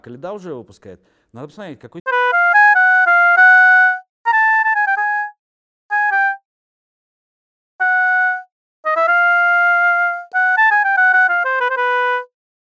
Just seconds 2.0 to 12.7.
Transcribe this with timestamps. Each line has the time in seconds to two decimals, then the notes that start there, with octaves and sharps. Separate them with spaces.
2.07 C5
2.12 B4
2.33 F5
2.54 G#5
2.75 F#5
3.07 F5
3.38 F#5
4.27 A#5
4.33 A5
4.65 A5
4.75 G#5
4.87 G5
4.97 G#5
5.92 G#5
6.12 G5
7.81 F#5
8.86 D#5
8.96 E5
9.08 F5
10.35 F#5
10.58 A5
10.71 G#5
10.84 G5
10.97 F#5
11.14 F#5
11.29 F5
11.45 C5
11.61 B4
11.70 C5
11.77 B4